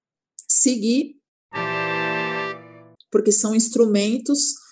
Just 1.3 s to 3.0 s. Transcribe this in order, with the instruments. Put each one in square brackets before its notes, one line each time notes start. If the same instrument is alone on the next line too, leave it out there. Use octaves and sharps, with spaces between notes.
[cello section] A#2 E3 D5 [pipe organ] G4 [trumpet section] C5 A5